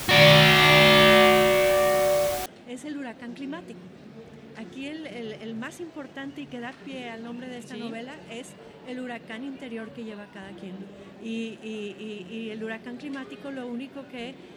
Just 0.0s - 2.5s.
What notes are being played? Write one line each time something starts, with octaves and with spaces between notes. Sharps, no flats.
F#4 D5